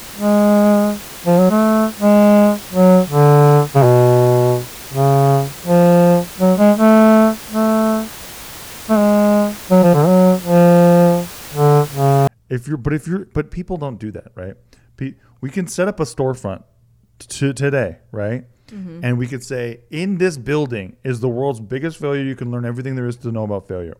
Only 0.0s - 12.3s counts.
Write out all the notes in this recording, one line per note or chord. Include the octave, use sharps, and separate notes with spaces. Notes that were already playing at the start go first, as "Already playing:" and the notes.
G#3
F3
F#3
A3
G#3
F#3
D3
C#3
B2
C#3
F3
F#3
G#3
A3
A3
A3
G#3
F#3
F3
D3
F#3
F3
D3
C#3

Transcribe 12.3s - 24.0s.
If you're, but if you're, but people don't do that, right? We can set up a storefront to today, right? Mm-hmm. And we could say, in this building is the world's biggest failure. You can learn everything there is to know about failure.